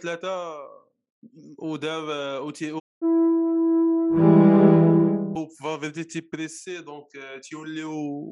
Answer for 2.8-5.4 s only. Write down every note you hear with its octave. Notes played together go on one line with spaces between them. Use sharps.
E4
E3 G3 G#3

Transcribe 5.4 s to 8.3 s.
فالفيردي تي presser donc تيوليو